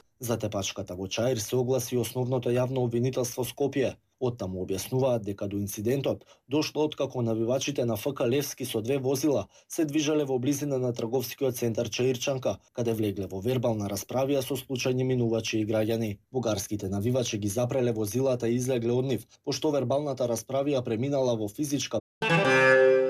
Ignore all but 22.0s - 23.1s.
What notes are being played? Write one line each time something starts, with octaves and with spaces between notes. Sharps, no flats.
A3
E3
G3
C3